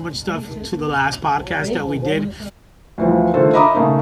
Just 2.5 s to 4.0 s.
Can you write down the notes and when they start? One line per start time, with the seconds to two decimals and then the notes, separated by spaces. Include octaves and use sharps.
2.98 D2 E3 F3
3.34 D3 D#3 A3 F4 A4 C5
3.53 D#5 E5 A#5 B5 D6 D#6
3.75 C#3 A3 A#3 D#4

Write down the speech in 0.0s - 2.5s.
much stuff to the last podcast that we did,